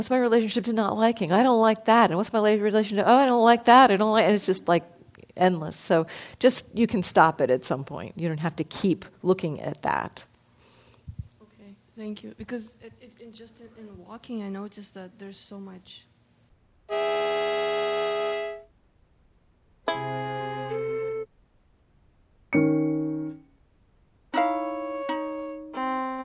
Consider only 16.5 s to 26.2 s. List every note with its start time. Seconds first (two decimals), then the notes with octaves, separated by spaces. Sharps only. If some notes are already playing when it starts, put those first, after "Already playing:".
16.91 G#4 E5
19.88 C3 E4 G#4 C5
20.70 A4
22.53 D#3 C#4 C#7
24.34 D#4 E4 C#5 F5
25.09 D#4
25.74 C4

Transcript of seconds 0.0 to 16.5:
What's my relationship to not liking? I don't like that. And what's my relationship? To, oh, I don't like that. I don't like. And it's just like endless. So just you can stop it at some point. You don't have to keep looking at that. Okay, thank you. Because it, it, just in, in walking, I noticed that there's so much.